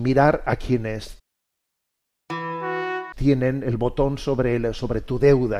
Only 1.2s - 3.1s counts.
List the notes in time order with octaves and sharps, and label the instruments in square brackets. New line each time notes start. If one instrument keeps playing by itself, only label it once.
[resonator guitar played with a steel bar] E3
[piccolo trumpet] F#4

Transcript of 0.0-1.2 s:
mirar a quienes